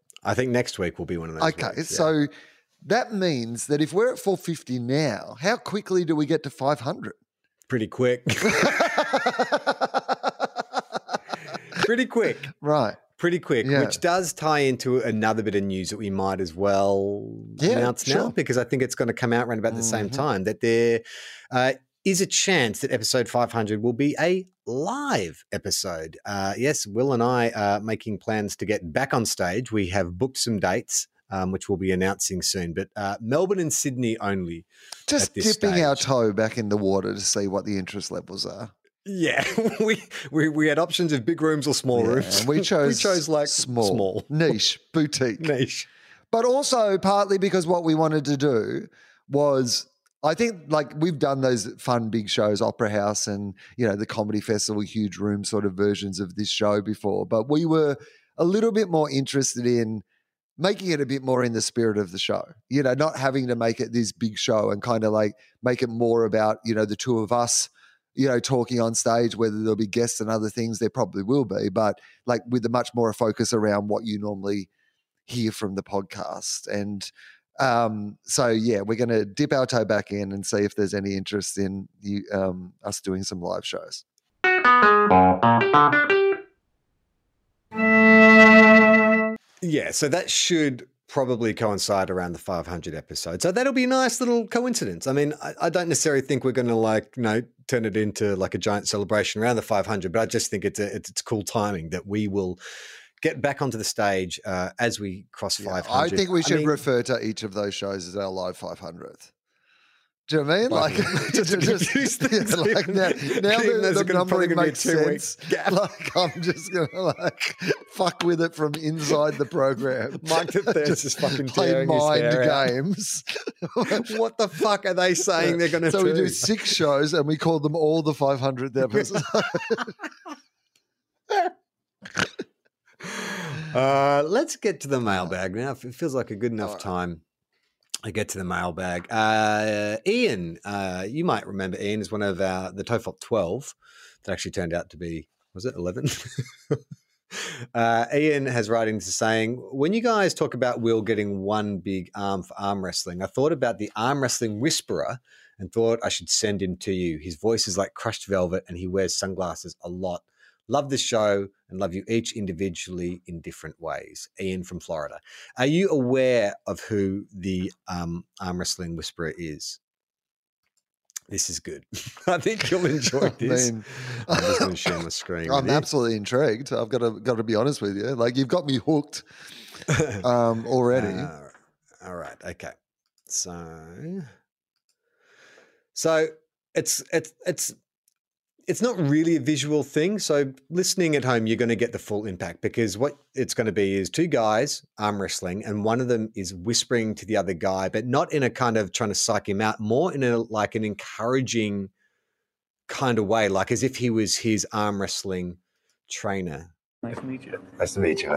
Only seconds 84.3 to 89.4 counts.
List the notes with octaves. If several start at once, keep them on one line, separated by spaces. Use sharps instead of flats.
F#4
B3
G#3
F#2
A#2
G4
D3
D4
G4
A3 E5